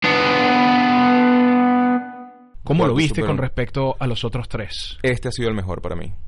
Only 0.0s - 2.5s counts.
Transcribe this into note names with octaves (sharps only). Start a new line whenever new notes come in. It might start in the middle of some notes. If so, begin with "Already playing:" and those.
B3 D4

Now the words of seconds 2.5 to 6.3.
¿Cómo lo viste Super con Bowl. respecto a los otros tres? Este ha sido el mejor para mí.